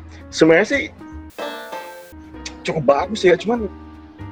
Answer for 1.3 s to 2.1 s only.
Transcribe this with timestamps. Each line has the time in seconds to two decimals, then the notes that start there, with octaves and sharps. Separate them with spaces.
1.38 A#3 D4 C5 E5
1.72 F3 A4 C5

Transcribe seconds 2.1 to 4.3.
cukup bagus ya, cuman